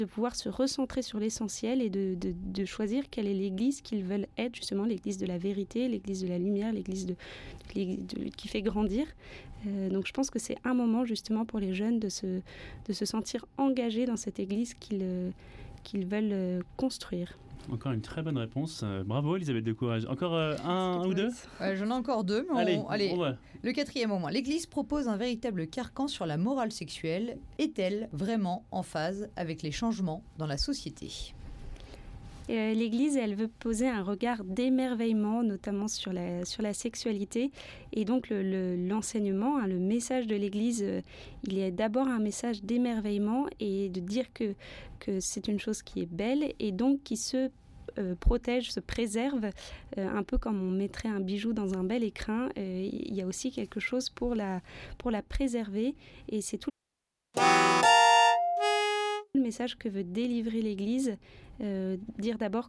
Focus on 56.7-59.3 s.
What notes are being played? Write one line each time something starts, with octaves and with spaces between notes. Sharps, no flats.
E3 F#3 B3 G4
A#4 F5 A5 A#5
G#4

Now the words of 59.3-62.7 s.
le message que veut délivrer l'Église euh, dire d'abord